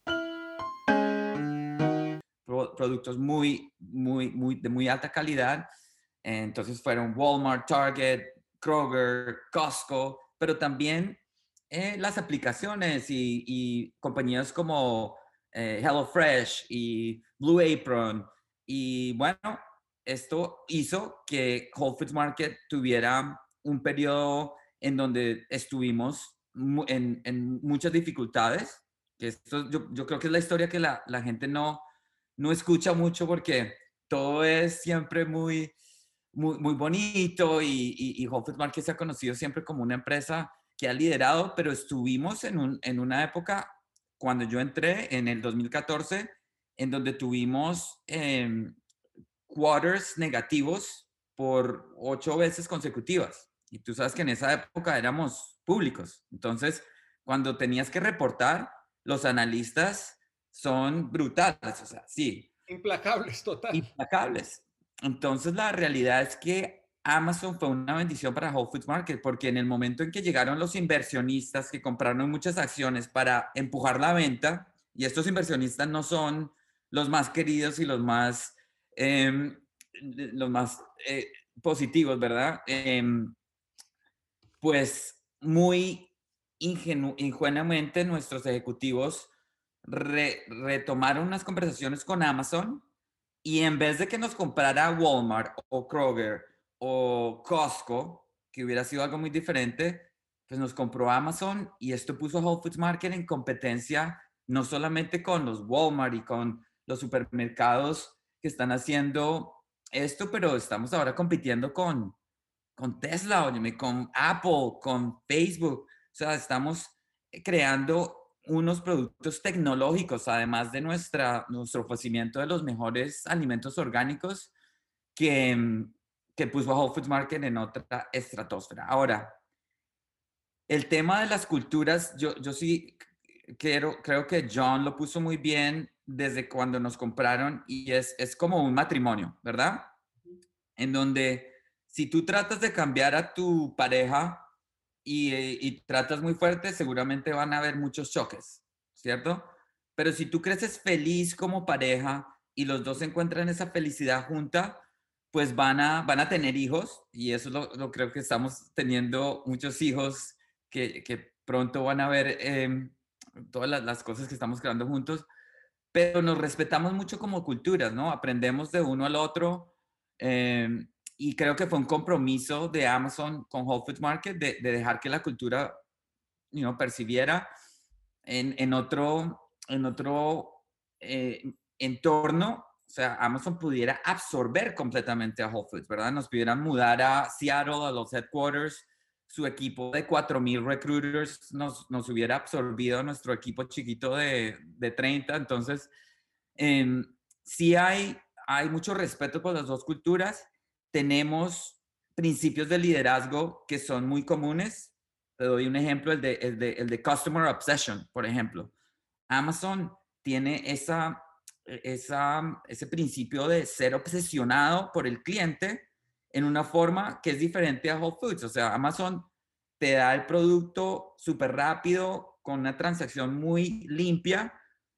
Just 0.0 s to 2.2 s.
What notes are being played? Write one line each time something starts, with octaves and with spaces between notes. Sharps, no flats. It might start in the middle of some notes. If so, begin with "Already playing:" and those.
E4 F6 F#7
C6
G#3 C#4 G#5 G6
D3
D#3 D#4 F#4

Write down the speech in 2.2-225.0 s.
productos muy, muy, muy, de muy alta calidad. Entonces fueron Walmart, Target, Kroger, Costco, pero también eh, las aplicaciones y, compañías como eh, HelloFresh y Blue Apron. Y bueno, esto hizo que Whole Foods Market tuviera un periodo en donde estuvimos en, en muchas dificultades, que esto yo, creo que es la historia que la, la, gente no, no escucha mucho porque todo es siempre muy, muy, muy bonito y, y, y Market se ha conocido siempre como una empresa que ha liderado, pero estuvimos en, un, en una época, cuando yo entré en el 2014, en donde tuvimos eh, quarters negativos por ocho veces consecutivas. Y tú sabes que en esa época éramos públicos. Entonces, cuando tenías que reportar, los analistas son brutales, o sea, sí. Implacables, total. Implacables. Entonces, la realidad es que Amazon fue una bendición para Whole Foods Market, porque en el momento en que llegaron los inversionistas que compraron muchas acciones para empujar la venta, y estos inversionistas no son los más queridos y los más, em, los más eh, positivos, ¿verdad? Em, pues muy ingenuamente nuestros ejecutivos retomaron unas conversaciones con Amazon y en vez de que nos comprara Walmart o Kroger o Costco, que hubiera sido algo muy diferente, pues nos compró Amazon y esto puso Whole Foods Market en competencia no solamente con los Walmart y con los supermercados que están haciendo esto, pero estamos ahora compitiendo con con Tesla, óyeme, con Apple, con Facebook. O sea, estamos creando unos productos tecnológicos, además de nuestra, nuestro ofrecimiento de los mejores alimentos orgánicos que, que puso a Whole Foods Market en otra estratosfera. Ahora, el tema de las culturas, yo, yo sí quiero, creo que John lo puso muy bien desde cuando nos compraron y es, es como un matrimonio, ¿verdad? En donde si tú tratas de cambiar a tu pareja y, tratas muy fuerte, seguramente van a haber muchos choques, ¿cierto? Pero si tú creces feliz como pareja y los dos encuentran esa felicidad junta, pues van a, van a tener hijos y eso lo, creo que estamos teniendo muchos hijos que, pronto van a ver em, todas las, las, cosas que estamos creando juntos, pero nos respetamos mucho como culturas, ¿no? Aprendemos de uno al otro eh, y creo que fue un compromiso de Amazon con Whole Foods Market de, de dejar que la cultura you know, percibiera en, en otro, en otro eh, entorno o sea, Amazon pudiera absorber completamente a Whole Foods, ¿verdad? Nos pudieran mudar a Seattle, a los headquarters, su equipo de 4.000 recruiters nos, nos hubiera absorbido nuestro equipo chiquito de, de 30. Entonces, eh, sí hay, hay mucho respeto por las dos culturas. Tenemos principios de liderazgo que son muy comunes. Te doy un ejemplo, el de, el de, el de Customer Obsession, por ejemplo. Amazon tiene esa esa, ese principio de ser obsesionado por el cliente en una forma que es diferente a Whole Foods. O sea, Amazon te da el producto súper rápido, con una transacción muy limpia.